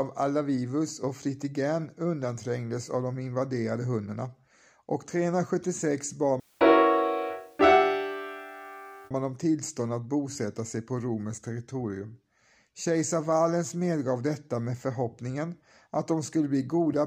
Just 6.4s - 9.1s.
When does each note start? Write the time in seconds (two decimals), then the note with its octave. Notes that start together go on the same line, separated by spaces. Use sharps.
6.61 C#4 E4 F#4 A#4 B4
7.59 D4 G4 E5 F#5